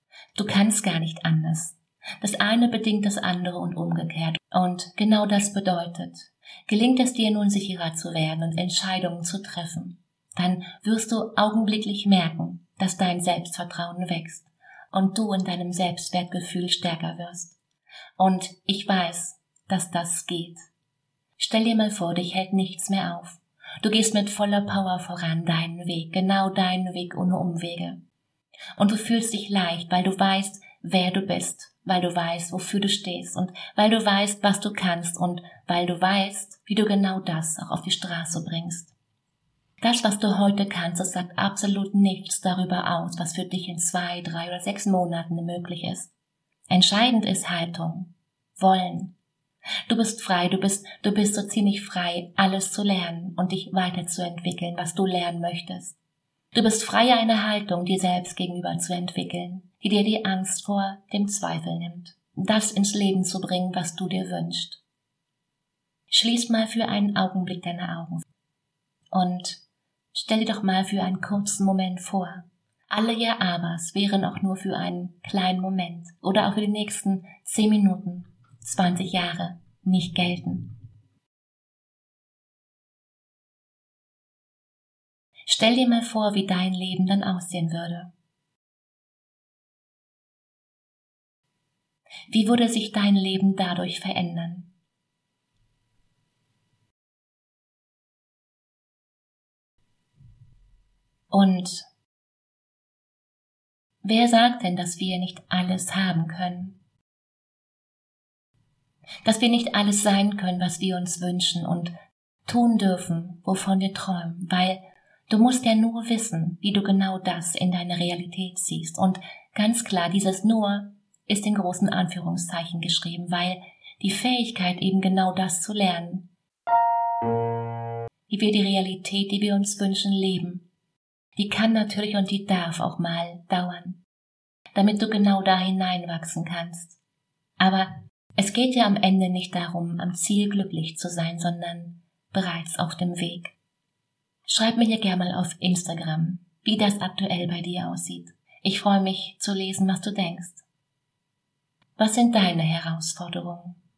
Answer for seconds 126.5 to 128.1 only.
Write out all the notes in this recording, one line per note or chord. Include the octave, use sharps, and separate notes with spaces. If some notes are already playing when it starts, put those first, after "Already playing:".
F5 A#5
A#2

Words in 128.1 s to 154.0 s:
wie wir die Realität, die wir uns wünschen, leben, die kann natürlich und die darf auch mal dauern, damit du genau da hineinwachsen kannst. Aber es geht ja am Ende nicht darum, am Ziel glücklich zu sein, sondern bereits auf dem Weg. Schreib mir hier gerne mal auf Instagram, wie das aktuell bei dir aussieht. Ich freue mich zu lesen, was du denkst. Was sind deine Herausforderungen?